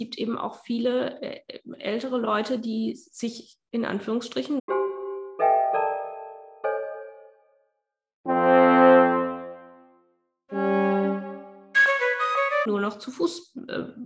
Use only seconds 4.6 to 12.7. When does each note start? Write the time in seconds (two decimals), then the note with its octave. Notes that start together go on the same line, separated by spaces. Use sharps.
4.68 F#4 G4 C5 G#5 C6
5.39 A4 B4 D#5 E5 G5 G#5
5.73 A4 A#4 D5 A5 A#5
6.64 A4 C5 C#5 D#5 G#5
8.27 F2 C4
10.53 G3 C#4
11.75 G#6
11.87 C#5
12.00 B4
12.19 D#6
12.37 C#5
12.51 D5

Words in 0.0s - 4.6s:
gibt eben auch viele äh, ältere Leute, die sich in Anführungsstrichen